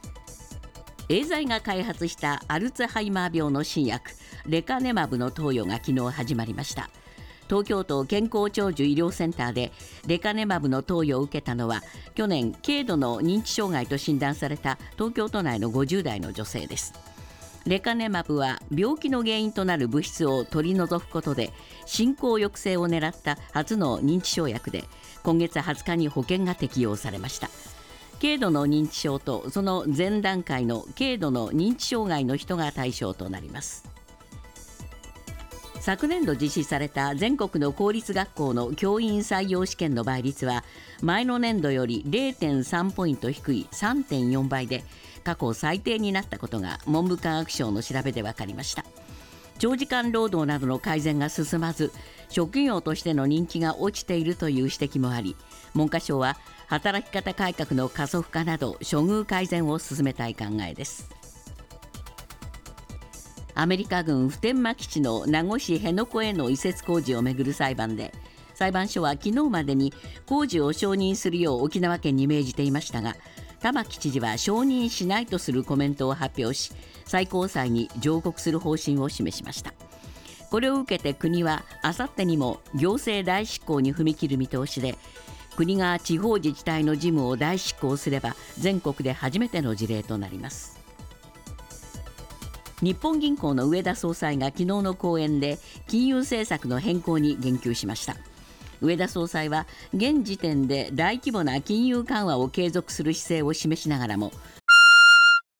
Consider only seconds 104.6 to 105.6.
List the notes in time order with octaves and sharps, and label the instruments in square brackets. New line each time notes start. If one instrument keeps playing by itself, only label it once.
[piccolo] F6